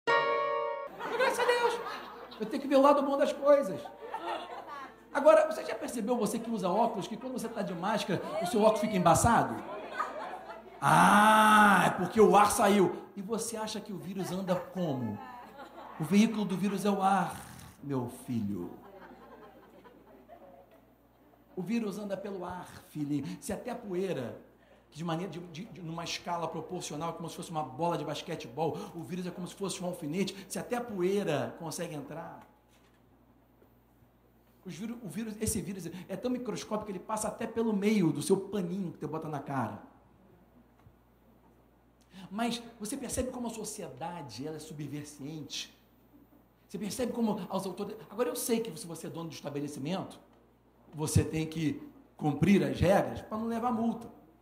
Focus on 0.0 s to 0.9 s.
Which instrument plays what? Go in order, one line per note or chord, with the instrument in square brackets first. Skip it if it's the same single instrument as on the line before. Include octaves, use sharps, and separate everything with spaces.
[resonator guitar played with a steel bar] A#4 C#5 D5